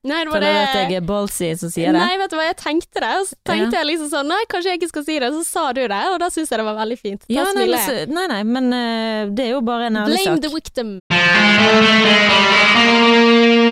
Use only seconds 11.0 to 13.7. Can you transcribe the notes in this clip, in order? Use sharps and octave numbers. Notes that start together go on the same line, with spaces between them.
F3
G#3
A3
A3
G#3
G3
G#3
A#3